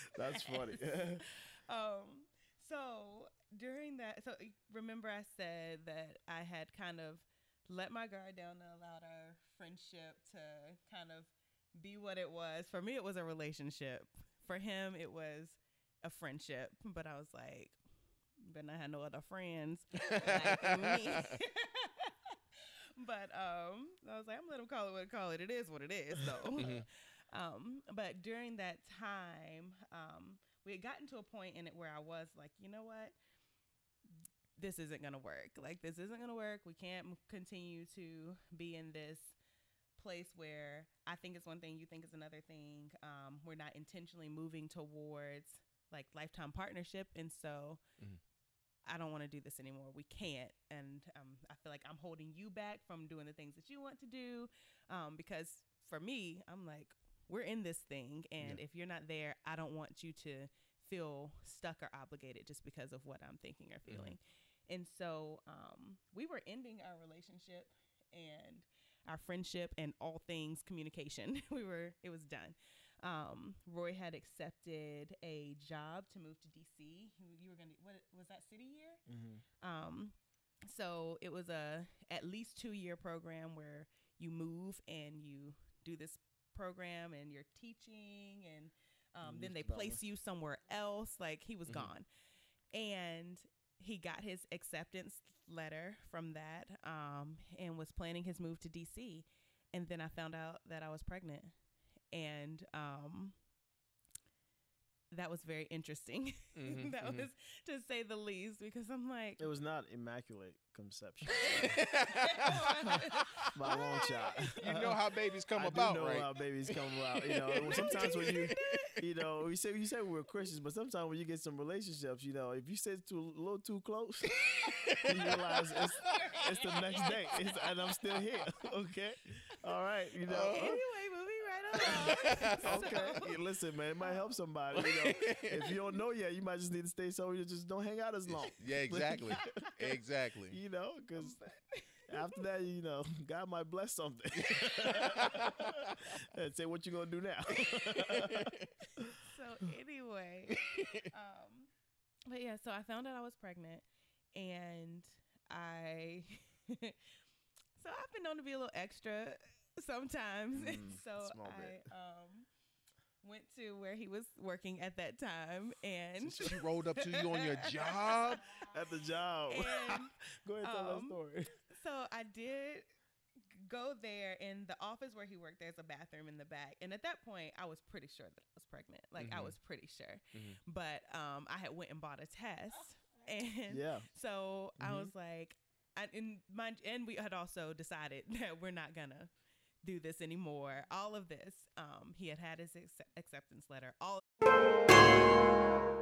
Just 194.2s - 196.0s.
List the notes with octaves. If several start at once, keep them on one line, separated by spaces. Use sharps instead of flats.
G#3 A#3 A4 A#4 C5
C#2 A2 F#4 G#4 C#5 C6 E7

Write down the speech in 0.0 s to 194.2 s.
That's funny. Um, so during that, so remember I said that I had kind of let my guard down and allowed our friendship to kind of be what it was. For me, it was a relationship. For him, it was a friendship. But I was like, but I had no other friends like me. but um, I was like, I'm gonna let call it what it call it. It is what it is, though. um, but during that time, um, we had gotten to a point in it where I was like, you know what? This isn't gonna work. Like this isn't gonna work. We can't continue to be in this place where I think it's one thing, you think it's another thing. Um, we're not intentionally moving towards like lifetime partnership, and so Mhm. I don't want to do this anymore. We can't, and um, I feel like I'm holding you back from doing the things that you want to do, um, because for me, I'm like, we're in this thing, and Yeah. if you're not there, I don't want you to feel stuck or obligated just because of what I'm thinking or feeling. And so um, we were ending our relationship and our friendship and all things communication. we were it was done. Um, Roy had accepted a job to move to DC. You were gonna what was that city year? Mhm. Um, so it was a at least two year program where you move and you do this program and you're teaching and um, then they place you somewhere else. Like he was gone, and he got his acceptance letter from that um, and was planning his move to DC. And then I found out that I was pregnant, and um, that was very interesting. Mhm, that mhm. was to say the least because I'm like, It was not immaculate conception by a long shot. You know how babies come I about, do know right? how babies come about. You know, sometimes when you, you know, we say you say we're Christians, but sometimes when you get some relationships, you know, if you sit too a little too close, you realize it's it's the next day, it's, and I'm still here. Okay, all right, you know. anyway, moving right along. Okay, Yeah, listen, man, it might help somebody. You know, if you don't know yet, you might just need to stay so you just don't hang out as long. Yeah, exactly, exactly. You know, because after that, you know, God might bless something and say, "What you gonna do now?" so anyway, um, but yeah, so I found out I was pregnant, and I, so I've been known to be a little extra sometimes, and Mm, so small I um went to where he was working at that time, and She rolled up to you on your job. At the job. and Go ahead tell um, that story. so I did go there in the office where he worked there's a bathroom in the back and at that point i was pretty sure that i was pregnant like i Mhm. was pretty sure Mhm. but um i had went and bought a test and Yeah. so i Mhm. was like I, and mind and we had also decided that we're not gonna do this anymore all of this um he had had his ex- acceptance letter all